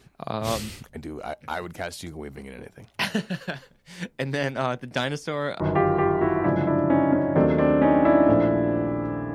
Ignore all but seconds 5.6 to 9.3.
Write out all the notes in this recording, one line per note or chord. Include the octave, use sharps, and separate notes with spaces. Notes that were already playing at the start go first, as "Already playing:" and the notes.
Already playing: G1 F#2 D#3
F4 G4
F4 G4
E4 F#4
G1 F#2 C#3 F3 G#3 D4 E4
D4 E4
C#4 D#4
C#4
D#2 D#3 F#3 A3 C4 D4
C4 D4
C#4 D#4
D4 E4
A#1 A#2 F3 A3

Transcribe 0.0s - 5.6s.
Um, I do. I, I would cast Hugo Weaving in anything. and then uh, the dinosaur.